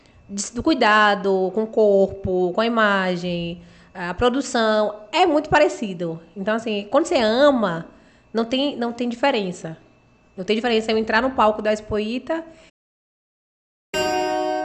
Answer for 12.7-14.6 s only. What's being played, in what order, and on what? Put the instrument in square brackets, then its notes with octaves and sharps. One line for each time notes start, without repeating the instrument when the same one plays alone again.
[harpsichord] D#4 [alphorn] F#4